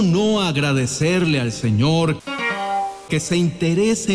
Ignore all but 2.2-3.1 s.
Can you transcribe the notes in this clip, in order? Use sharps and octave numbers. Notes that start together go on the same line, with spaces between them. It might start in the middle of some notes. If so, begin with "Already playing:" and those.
C#4
A#3
G3